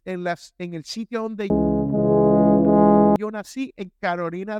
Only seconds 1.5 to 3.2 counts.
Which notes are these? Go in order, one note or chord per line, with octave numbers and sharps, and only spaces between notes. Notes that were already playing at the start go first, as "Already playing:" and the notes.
Already playing: C#2 C#3 E3 G#3
C#2 C#3 E3 G#3
G#3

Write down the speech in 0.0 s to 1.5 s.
en, las, en el sitio donde